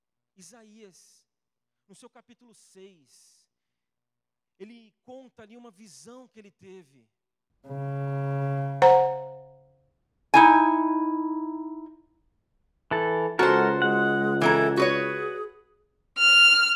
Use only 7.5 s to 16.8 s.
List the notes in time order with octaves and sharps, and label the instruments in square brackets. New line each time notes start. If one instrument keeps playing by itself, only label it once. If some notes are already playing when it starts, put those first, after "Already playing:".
[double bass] C#3
[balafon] C5 F#5 A#5
[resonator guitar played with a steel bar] D#4 E4 G#5
[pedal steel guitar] E3 A4
[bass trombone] C#2 [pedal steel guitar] G#3 A4 A#4 [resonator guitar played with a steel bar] F#4 C5
[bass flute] G#3 [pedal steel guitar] F#5
[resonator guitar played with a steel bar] E3 E4 A#5 [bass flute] A4
[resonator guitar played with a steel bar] F#4 B4 C#5 [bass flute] G#4
[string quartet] F6